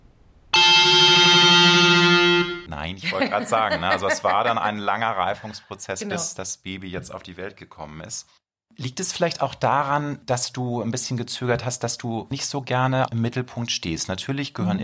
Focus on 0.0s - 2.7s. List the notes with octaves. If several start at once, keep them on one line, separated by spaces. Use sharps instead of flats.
F4 A5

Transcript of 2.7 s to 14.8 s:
Nein, ich wollte gerade sagen, ne? also es war dann ein langer Reifungsprozess, Genau. bis das Baby jetzt auf die Welt gekommen ist. Liegt es vielleicht auch daran, dass du ein bisschen gezögert hast, dass du nicht so gerne im Mittelpunkt stehst? Natürlich gehören Mhm.